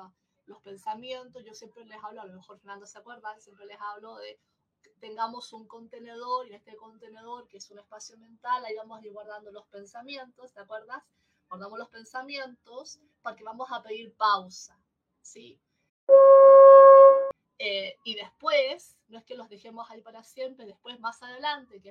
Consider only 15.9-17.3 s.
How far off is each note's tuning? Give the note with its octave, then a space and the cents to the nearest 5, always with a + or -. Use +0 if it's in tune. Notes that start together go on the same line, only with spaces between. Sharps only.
C#5 -35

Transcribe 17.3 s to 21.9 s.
Eh, y después, no es que los dejemos ahí para siempre, después más adelante, que